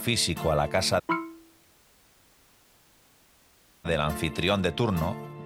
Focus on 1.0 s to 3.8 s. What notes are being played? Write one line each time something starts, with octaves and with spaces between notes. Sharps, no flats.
E4 B5 C6 E6 F6 C#7